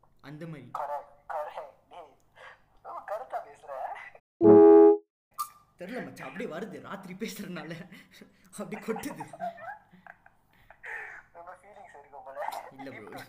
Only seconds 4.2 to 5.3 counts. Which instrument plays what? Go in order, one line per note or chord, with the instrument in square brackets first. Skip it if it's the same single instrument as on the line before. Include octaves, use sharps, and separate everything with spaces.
[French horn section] A2 F#3 A3 E4 G#4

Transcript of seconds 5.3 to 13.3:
தெரியல மச்சான் அப்படியே வருது ராத்திரி பேசுறதுனால. அப்படி கொட்டுது. நம்ம ஃபீலிங்ஸ் ப்ரோ